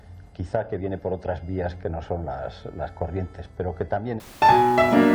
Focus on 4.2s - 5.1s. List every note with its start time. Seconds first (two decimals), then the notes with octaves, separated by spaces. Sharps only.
4.42 A5
4.49 B2 G#5
4.78 E5
4.91 F#3 A#3 D4